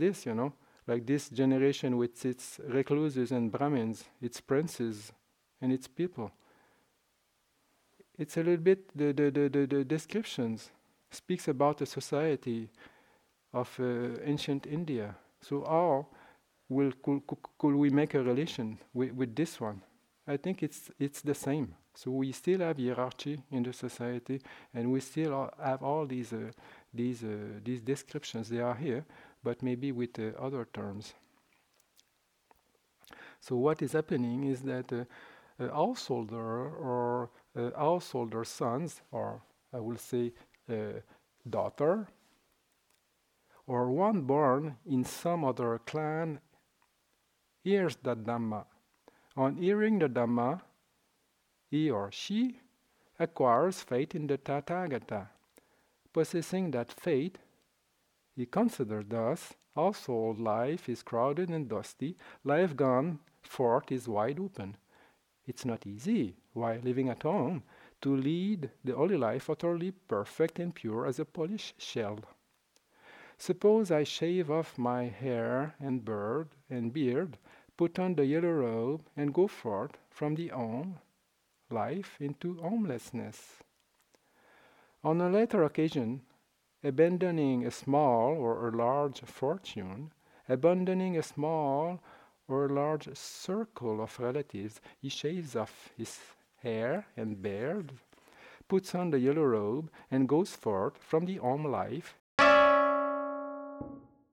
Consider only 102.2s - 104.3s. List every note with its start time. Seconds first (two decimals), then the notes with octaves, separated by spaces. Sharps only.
102.39 C#4 D5 E5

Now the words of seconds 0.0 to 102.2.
this, you know? Like this generation with its recluses and Brahmins, its princes and its people. It's a little bit the, the, the, the, the descriptions speaks about a society of uh, ancient India. So how will could, could we make a relation with, with this one? I think it's it's the same. So we still have hierarchy in the society, and we still have all these uh, these uh, these descriptions. They are here, but maybe with uh, other terms. So what is happening is that uh, a householder or uh, householder sons, or I will say uh, daughter, or one born in some other clan hears the Dhamma. On hearing the Dhamma, he or she acquires faith in the Tathagata. Possessing that faith, he considered thus household life is crowded and dusty, life gone forth is wide open. It's not easy, while living at home, to lead the holy life utterly perfect and pure as a polished shell. Suppose I shave off my hair and beard and beard, put on the yellow robe, and go forth from the home life into homelessness. On a later occasion, abandoning a small or a large fortune, abandoning a small or a large circle of relatives, he shaves off his hair and beard puts on the yellow robe, and goes forth from the home life